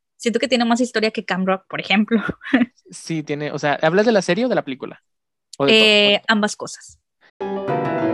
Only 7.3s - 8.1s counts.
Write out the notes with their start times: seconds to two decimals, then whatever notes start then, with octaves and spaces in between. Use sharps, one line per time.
7.41 G3 G#5
7.56 D5
7.68 B2 D3 F3 G3 A#3 B4
7.85 E3 E4 B4
7.98 A2 F5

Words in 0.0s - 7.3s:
siento que tiene más historia que Camp Rock, por ejemplo. Sí, tiene, o sea, ¿hablas de la serie o de la película? Eh, ambas cosas.